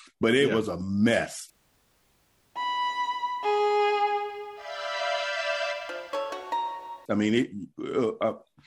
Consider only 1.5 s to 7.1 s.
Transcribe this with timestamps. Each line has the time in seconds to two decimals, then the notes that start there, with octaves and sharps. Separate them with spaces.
2.57 B5
3.44 G#4
4.53 D5 E5 F5 B5 E6 G6
5.89 F3
6.13 A4 C#5
6.32 F#4
6.52 A#5